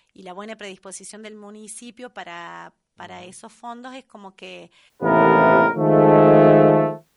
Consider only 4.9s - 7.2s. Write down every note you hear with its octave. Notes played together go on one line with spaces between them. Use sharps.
A1 D#2 C3 E3 B3 A#4
D#3 F3 G#3 A3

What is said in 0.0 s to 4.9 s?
y la buena predisposición del municipio para, para esos fondos es como que